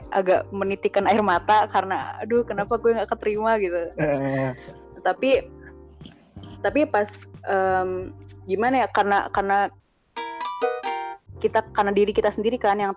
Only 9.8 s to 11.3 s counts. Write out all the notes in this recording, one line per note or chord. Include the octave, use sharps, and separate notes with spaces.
E4 A#4
B5 D6
A#4 B4 D#5 F#5
F4 G4 A#4 G5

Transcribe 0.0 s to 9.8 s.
agak menitikan air mata karena aduh kenapa gue nggak keterima? gitu. Eh, tapi tapi pas em, gimana ya karena karena